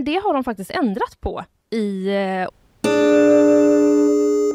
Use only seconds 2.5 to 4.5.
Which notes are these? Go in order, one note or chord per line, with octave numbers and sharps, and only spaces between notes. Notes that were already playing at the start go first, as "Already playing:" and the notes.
D4 G#4